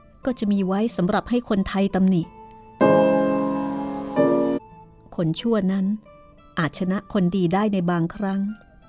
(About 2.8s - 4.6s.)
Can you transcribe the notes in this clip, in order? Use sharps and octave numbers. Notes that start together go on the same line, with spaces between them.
F#2 C#3 E3 G#3 C5
C#3 F3 A#3 D5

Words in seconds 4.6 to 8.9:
คนชั่วนั้นอาจชนะคนดีได้ในบางครั้ง